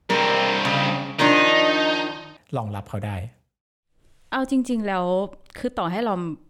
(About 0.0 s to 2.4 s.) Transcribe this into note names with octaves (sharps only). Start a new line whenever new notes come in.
G2 C4 A#4
C#3
D#3 F3 D4 D#4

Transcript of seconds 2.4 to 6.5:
รองรับเขาได้เอาจริง ๆ แล้วคือต่อให้เรา